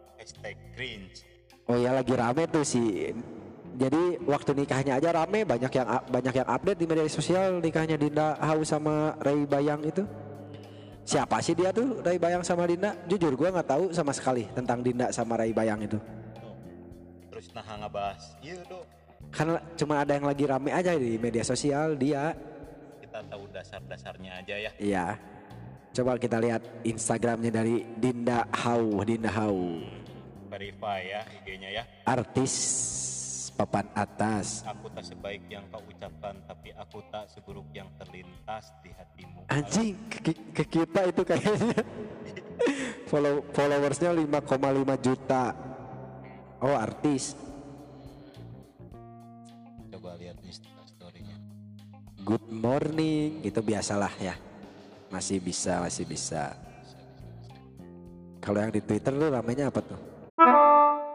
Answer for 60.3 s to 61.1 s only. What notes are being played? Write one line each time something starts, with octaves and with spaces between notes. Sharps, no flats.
E4
B3
D4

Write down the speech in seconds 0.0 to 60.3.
Hashtag cringe. Oh ya lagi rame tuh sih. Jadi waktu nikahnya aja rame banyak yang banyak yang update di media sosial nikahnya Dinda Hau sama Ray Bayang itu. Siapa sih dia tuh Ray Bayang sama Dinda? Jujur gua nggak tahu sama sekali tentang Dinda sama Ray Bayang itu. Terus nah ngebahas. Iya dong. Karena cuma ada yang lagi rame aja di media sosial dia. Kita tahu dasar-dasarnya aja ya. Iya. Coba kita lihat Instagramnya dari Dinda Hau, Dinda Hau, Verify ya IG-nya ya. artis papan atas. Aku tak sebaik yang kau ucapkan, tapi aku tak seburuk yang terlintas di hatimu. Anjing ke, ke kita itu kayaknya follow followersnya 5,5 juta. Oh artis. Coba lihat story-nya. Good morning itu biasalah ya. Masih bisa masih bisa. Kalau yang di Twitter tuh ramenya apa tuh?